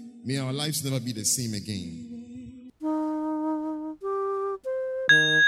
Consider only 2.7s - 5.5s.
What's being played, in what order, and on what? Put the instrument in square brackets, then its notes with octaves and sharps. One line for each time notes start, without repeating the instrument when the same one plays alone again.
[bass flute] D#4
G4
C5
[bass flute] D#3 [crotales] G#6